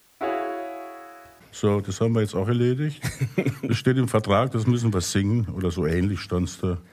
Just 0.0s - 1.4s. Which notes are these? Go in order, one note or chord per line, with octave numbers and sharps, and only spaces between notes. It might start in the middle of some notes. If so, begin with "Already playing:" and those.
E4 F#4 G#4 C#5 F5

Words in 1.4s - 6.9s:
So, das haben wir jetzt auch erledigt. Es steht im Vertrag, das müssen wir singen oder so ähnlich stand es da.